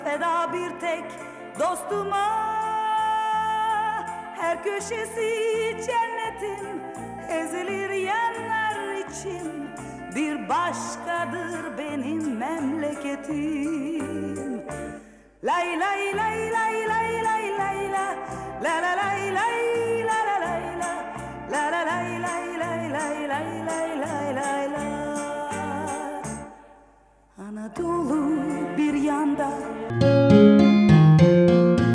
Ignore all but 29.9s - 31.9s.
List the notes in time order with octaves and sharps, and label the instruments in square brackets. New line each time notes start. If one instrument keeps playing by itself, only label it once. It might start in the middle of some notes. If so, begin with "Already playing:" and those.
Already playing: [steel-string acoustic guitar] A#2
C#4
G#3
F4
D#3
F3
A#3
A#2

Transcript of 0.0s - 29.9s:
feda bir tek dostuma. Her köşesi cennetin ezilir yerler için. Bir başkadır benim memleketim. Lay lay lay lay lay lay lay la La la lay lay la la Anadolu bir yanda